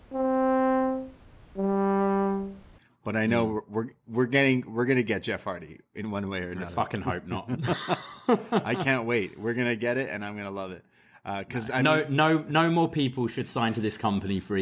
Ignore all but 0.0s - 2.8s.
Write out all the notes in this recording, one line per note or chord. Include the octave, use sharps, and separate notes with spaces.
C4
G3